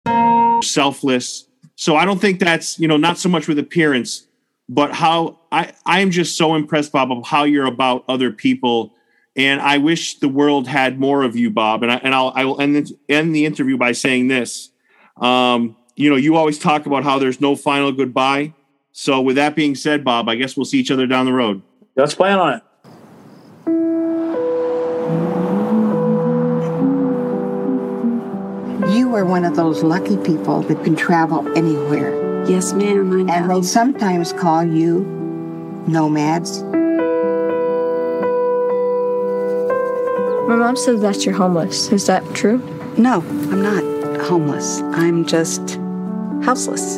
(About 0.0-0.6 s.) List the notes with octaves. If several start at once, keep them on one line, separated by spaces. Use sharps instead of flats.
A#3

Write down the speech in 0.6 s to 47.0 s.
selfless. So I don't think that's you know not so much with appearance, but how I I am just so impressed, Bob, of how you're about other people. And I wish the world had more of you, Bob. And I and I'll I will end the, end the interview by saying this. Um, you know, you always talk about how there's no final goodbye. So with that being said, Bob, I guess we'll see each other down the road. Let's plan on it. You are one of those lucky people that can travel anywhere. Yes, ma'am. I know. And they sometimes call you nomads. My mom says that you're homeless. Is that true? No, I'm not homeless. I'm just houseless.